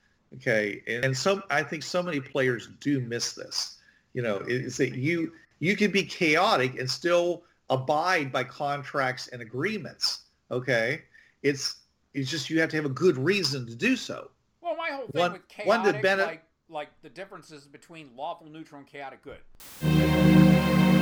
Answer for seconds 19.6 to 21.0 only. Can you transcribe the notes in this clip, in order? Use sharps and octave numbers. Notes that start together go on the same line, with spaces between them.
D#2 D#3 F#3 C5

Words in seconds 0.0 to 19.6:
Okay, and, and some, I think, so many players do miss this. You know, is that you you can be chaotic and still abide by contracts and agreements. Okay, it's it's just you have to have a good reason to do so. Well, my whole thing One- with chaotic, Bennett- like like the differences between lawful neutral and chaotic good.